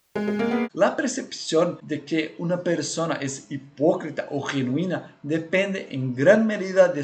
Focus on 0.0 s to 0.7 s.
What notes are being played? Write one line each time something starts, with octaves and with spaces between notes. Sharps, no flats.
G#3
G#3
A#3
B3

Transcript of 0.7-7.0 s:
La percepción de que una persona es hipócrita o genuina depende en gran medida de